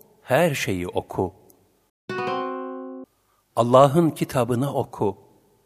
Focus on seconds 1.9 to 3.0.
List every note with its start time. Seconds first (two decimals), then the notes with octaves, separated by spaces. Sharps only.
2.09 F#4
2.18 B3
2.27 C4